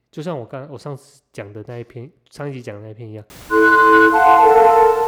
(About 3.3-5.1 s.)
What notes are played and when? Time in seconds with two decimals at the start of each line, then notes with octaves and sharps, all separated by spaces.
3.51 E4 A4 C6 F#6
4.13 F5 F#5 A5 C6
4.42 A4 A#4 A5